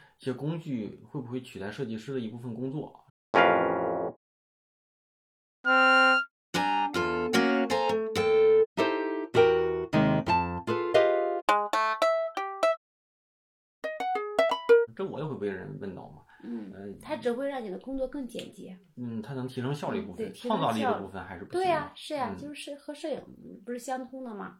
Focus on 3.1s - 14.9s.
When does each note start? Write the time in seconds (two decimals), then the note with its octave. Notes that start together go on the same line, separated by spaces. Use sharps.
3.34 A1 F2 C#4 A#4 B4 F5
5.67 C4 F6
6.54 G3 D4 G#5 A#5
6.94 E2 F4 A4
7.33 A#3 C#4 F#4 C#5 F5
7.70 A4 C5 F5 G#5 A#5
7.89 A3
8.15 D#2 A4 G5
8.77 D#4 E4 G4 A4 C5
9.34 E2 F#4 G4 A#4 G5
9.93 D#2 C3 D#3 G#3 D#4
10.26 F2 G4 A5
10.67 F4 G#4 A4 B4
10.94 F4 G4 G#4 B4 D#5 F5
11.49 G#3
11.73 A3
12.02 E5
12.37 G4
12.63 E5
13.84 D#5
14.00 F#5
14.15 G#4
14.39 E5
14.51 B5
14.69 A#4